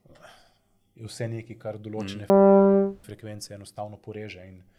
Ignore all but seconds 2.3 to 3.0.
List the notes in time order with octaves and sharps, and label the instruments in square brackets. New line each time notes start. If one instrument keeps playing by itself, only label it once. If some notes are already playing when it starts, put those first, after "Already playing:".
Already playing: [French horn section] G3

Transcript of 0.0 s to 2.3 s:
je vse nekaj, kar določene mm.